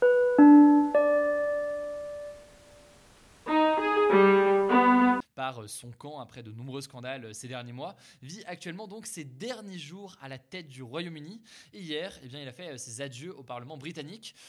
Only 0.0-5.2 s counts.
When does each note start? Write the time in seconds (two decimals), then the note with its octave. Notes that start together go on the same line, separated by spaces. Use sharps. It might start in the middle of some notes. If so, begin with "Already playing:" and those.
0.02 B4
0.39 D4
0.95 D5
3.49 D#4
3.80 G#4
4.11 G3
4.69 B3